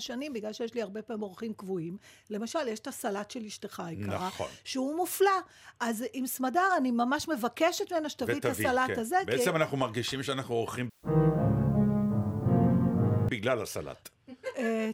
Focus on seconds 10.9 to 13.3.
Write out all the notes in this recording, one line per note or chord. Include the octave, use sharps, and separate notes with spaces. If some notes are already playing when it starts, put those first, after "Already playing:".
C2 D#3 E3
D2 A2 C#3 F3 G#3
G#3
G1 A2 D3
F1 F#2 A2 C3 F3 A#3
G#2 B2 D#3 G#3